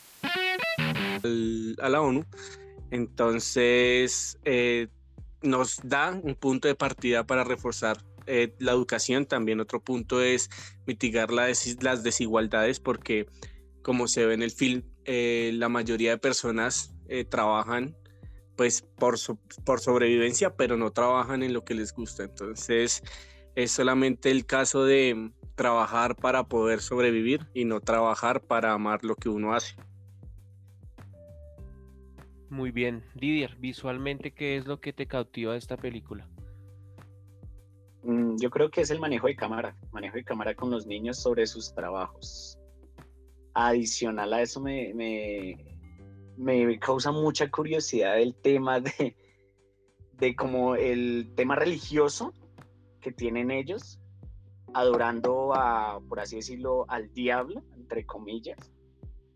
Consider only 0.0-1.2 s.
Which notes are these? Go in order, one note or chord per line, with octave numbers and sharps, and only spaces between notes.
C#4 F4
F#4
B4 E5
D#2
C#2 G2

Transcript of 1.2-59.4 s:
a la ONU. Entonces, eh, nos da un punto de partida para reforzar eh, la educación. También otro punto es mitigar las desigualdades, porque como se ve en el film, eh, la mayoría de personas trabajan pues por, por sobrevivencia, pero no trabajan en lo que les gusta. Entonces es solamente el caso de trabajar para poder sobrevivir y no trabajar para amar lo que uno hace. Muy bien, Didier, visualmente, ¿qué es lo que te cautiva de esta película? Mm, yo creo que es el manejo de cámara, manejo de cámara con los niños sobre sus trabajos. Adicional a eso me, me, causa mucha curiosidad el tema de, de como el tema religioso que tienen ellos, adorando a, por así decirlo, al diablo, entre comillas,